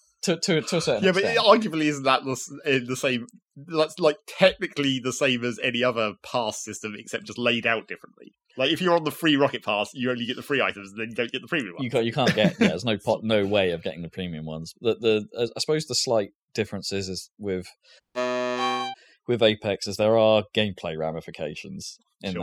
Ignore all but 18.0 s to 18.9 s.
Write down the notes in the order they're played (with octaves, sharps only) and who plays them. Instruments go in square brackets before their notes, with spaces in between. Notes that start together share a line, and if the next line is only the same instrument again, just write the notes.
[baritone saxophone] B2 [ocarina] D#5
[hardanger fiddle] G5 [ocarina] C#6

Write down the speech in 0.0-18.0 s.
to to to a certain Yeah, but extent. arguably, isn't that the, in the same? That's like technically the same as any other pass system, except just laid out differently. Like if you're on the free rocket pass, you only get the free items, and then you don't get the premium ones. you can't you can't get yeah, there's no pot no way of getting the premium ones the the i suppose the slight difference is, is with